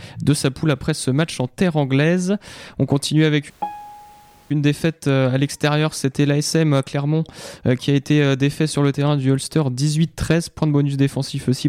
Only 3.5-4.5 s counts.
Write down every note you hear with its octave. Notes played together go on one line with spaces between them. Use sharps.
G#5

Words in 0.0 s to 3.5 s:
de sa poule après ce match en terre anglaise. On continue avec